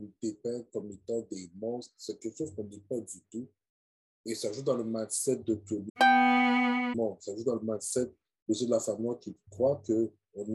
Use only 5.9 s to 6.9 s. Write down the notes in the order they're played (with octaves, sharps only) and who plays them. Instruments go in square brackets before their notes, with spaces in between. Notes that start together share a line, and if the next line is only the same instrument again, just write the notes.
[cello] B3 [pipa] G5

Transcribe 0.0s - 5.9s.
nous dépeindre comme étant des monstres. C'est quelque chose qu'on n'est pas du tout. Et ça joue dans le mindset de tout le